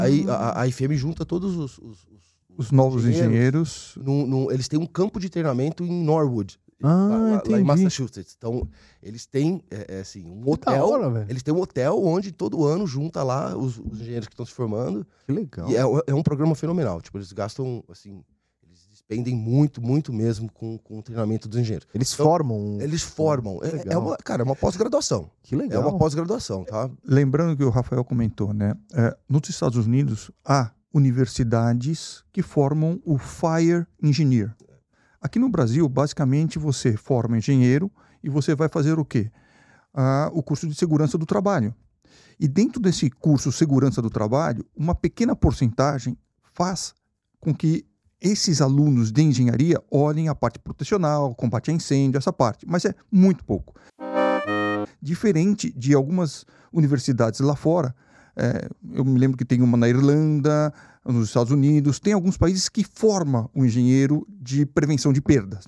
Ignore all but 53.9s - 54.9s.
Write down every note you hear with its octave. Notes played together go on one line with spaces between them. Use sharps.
G3 C4 D#4
D5
G#2 D#5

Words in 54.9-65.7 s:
Diferente de algumas universidades lá fora, é, eu me lembro que tem uma na Irlanda, nos Estados Unidos, tem alguns países que formam o engenheiro de prevenção de perdas.